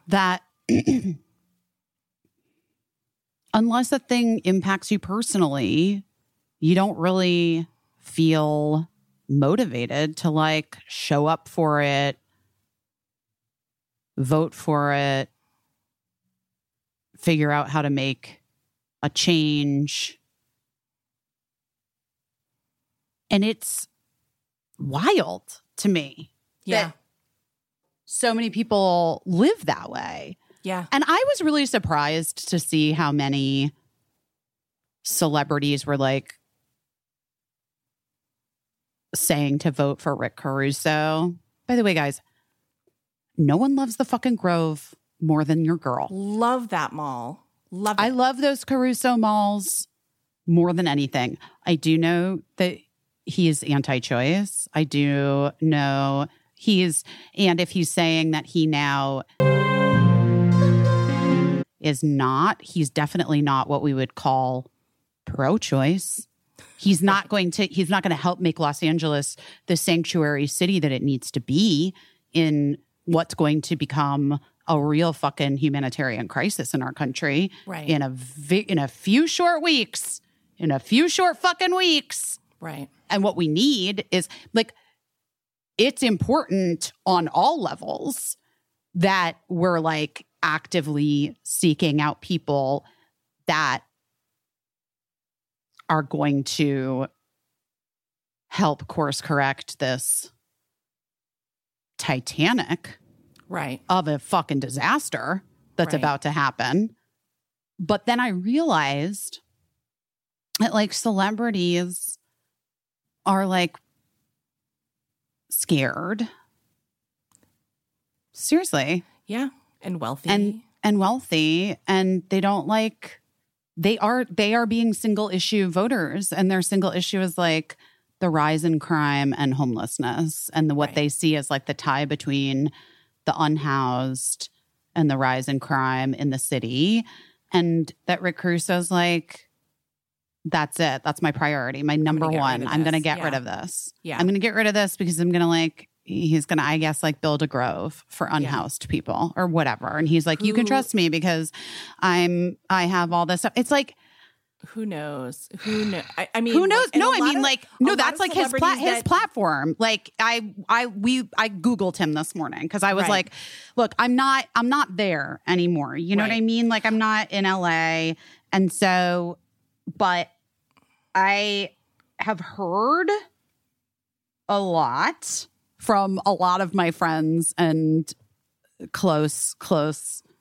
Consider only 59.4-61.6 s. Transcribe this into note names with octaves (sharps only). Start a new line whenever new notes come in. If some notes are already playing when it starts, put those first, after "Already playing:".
Already playing: C#3 G3 C5
A#2 F3
C5
A#2 F3 C#5
C5
C#4
C#3 F3 C4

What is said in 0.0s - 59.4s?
that unless a thing impacts you personally, you don't really feel motivated to like show up for it, vote for it, figure out how to make a change. And it's wild to me Yeah. that so many people live that way. Yeah. And I was really surprised to see how many celebrities were like saying to vote for Rick Caruso. By the way, guys, no one loves the fucking Grove more than your girl. Love that mall. Love it. I love those Caruso malls more than anything. I do know that he is anti choice. I do know he is, and if he's saying that he now